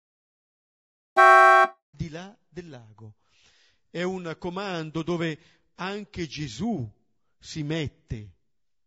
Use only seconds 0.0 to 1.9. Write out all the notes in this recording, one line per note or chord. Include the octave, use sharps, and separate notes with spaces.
F#4 E5 G5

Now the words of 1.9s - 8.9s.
di là del lago. È un comando dove anche Gesù si mette